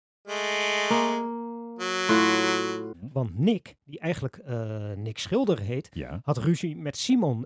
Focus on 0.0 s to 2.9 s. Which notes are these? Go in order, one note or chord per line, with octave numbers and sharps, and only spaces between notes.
G#3 A3
A#3
F#3
A2 F4 F#4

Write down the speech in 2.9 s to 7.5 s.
want Nick, die eigenlijk eh, Nick Schilder heet, Ja. had ruzie met Simon.